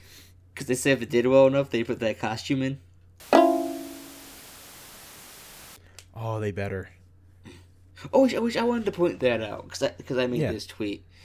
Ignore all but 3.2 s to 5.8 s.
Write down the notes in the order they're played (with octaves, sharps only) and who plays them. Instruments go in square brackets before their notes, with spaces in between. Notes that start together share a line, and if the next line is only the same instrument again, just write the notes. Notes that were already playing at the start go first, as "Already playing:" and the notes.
[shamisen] C#4 E4 F4